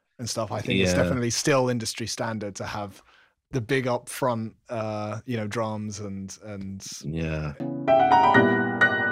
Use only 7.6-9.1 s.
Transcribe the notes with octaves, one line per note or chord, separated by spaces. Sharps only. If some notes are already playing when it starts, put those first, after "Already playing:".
Already playing: C#3 E3 B3
E5 G5
F#5
F#5 A#5
G5 B5
A#2 G3 B3 E4 F#6 A#6
F#6 A#6